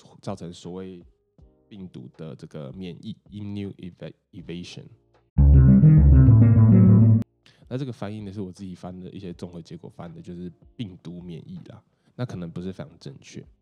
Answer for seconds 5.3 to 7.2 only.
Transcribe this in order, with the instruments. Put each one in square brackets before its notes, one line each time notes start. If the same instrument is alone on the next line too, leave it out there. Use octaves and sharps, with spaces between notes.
[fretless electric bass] C#2
C3
G3
D#3
C#2
C3
A2
A#3
A2
F#3
A2
A#3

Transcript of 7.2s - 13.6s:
那这个翻译呢，是我自己翻的一些综合结果翻的，就是病毒免疫啦，那可能不是非常正确。